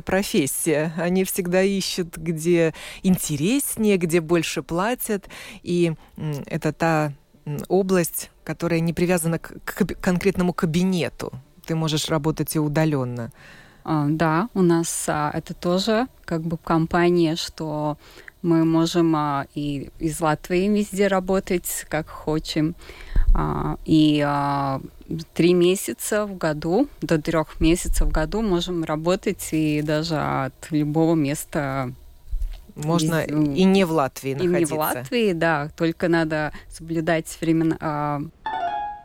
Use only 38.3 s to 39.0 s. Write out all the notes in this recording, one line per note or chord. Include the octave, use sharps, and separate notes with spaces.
A5
F#5
F5
G#5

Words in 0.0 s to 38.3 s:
профессия. Они всегда ищут, где интереснее, где больше платят. И это та область, которая не привязана к, к конкретному кабинету. Ты можешь работать и удаленно. А, да, у нас а, это тоже как бы компания, что мы можем а, и из Латвии везде работать, как хотим. А, и а, три месяца в году, до трех месяцев в году можем работать и даже от любого места можно и не в Латвии находиться. И не в Латвии, да. Только надо соблюдать временно, а,